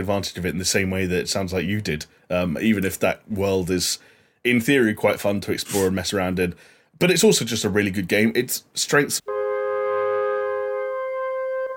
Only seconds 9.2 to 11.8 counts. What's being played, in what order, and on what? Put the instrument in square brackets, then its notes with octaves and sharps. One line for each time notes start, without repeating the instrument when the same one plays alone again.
[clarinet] G#4 [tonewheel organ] C5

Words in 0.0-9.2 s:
advantage of it in the same way that it sounds like you did. Um, even if that world is, in theory, quite fun to explore and mess around in. But it's also just a really good game. Its strengths